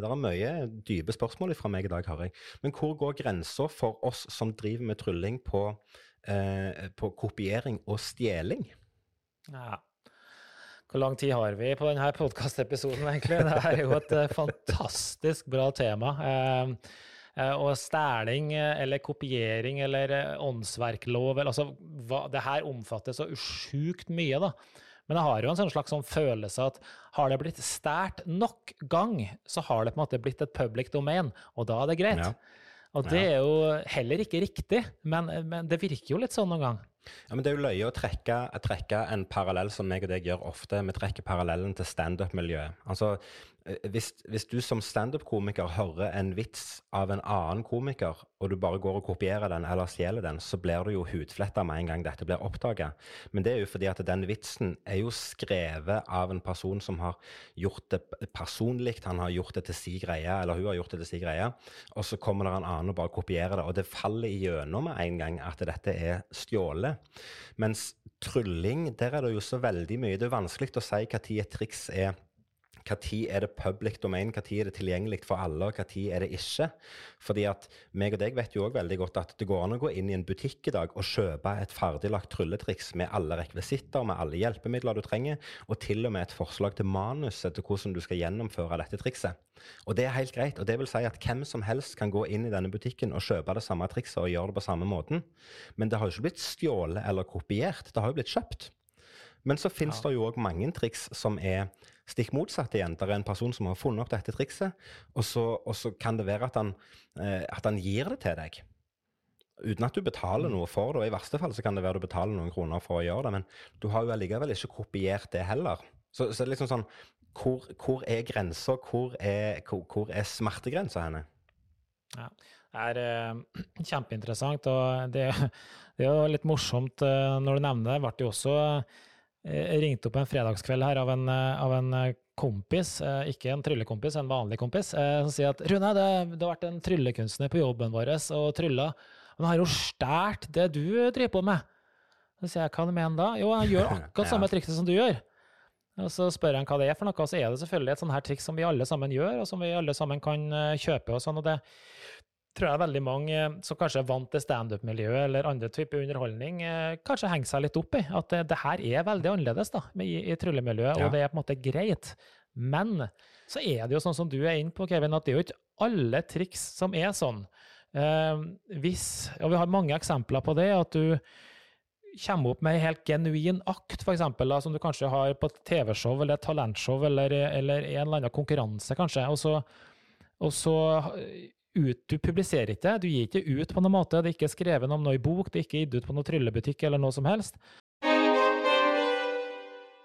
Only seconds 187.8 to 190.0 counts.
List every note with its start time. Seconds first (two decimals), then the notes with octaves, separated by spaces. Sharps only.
188.03 C4 D#4 G#4 C#5
188.34 C5
188.64 D4 G4 C5
188.94 B4